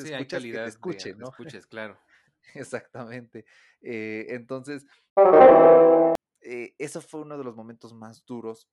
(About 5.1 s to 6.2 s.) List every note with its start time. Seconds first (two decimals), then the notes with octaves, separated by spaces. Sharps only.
5.17 G3
5.25 F#3
5.32 D#3
5.40 C4
5.47 E3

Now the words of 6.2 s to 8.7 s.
eh, eso fue uno de los momentos más duros.